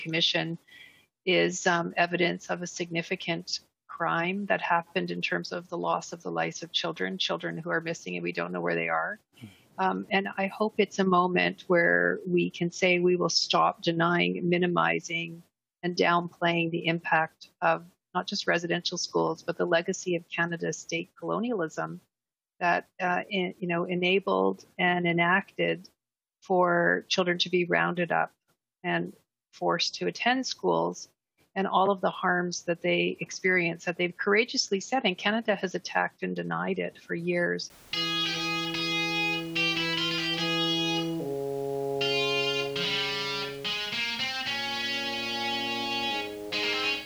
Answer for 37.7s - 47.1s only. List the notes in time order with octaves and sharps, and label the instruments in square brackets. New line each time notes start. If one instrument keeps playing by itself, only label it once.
[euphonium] E3 [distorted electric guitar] G#4
[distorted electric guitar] G4
[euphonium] E3 [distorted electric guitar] G#4
[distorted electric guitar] G#4
G4
E4
F4
F4
G4
[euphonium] E3 [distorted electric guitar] G#4
[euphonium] C#3
[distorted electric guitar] F4
F3
[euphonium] C#3 [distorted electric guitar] G3
[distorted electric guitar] G#3
A#3
C4
[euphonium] A#2 [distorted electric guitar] C#4
[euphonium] G#2
[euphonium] G#2 [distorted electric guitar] G#3
[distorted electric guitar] A#3
C4
C#4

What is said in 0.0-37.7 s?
Commission is um, evidence of a significant crime that happened in terms of the loss of the lives of children, children who are missing and we don't know where they are. Um, and I hope it's a moment where we can say we will stop denying, minimizing, and downplaying the impact of not just residential schools, but the legacy of Canada's state colonialism that uh, in, you know enabled and enacted for children to be rounded up and forced to attend schools and all of the harms that they experience that they've courageously said. And Canada has attacked and denied it for years.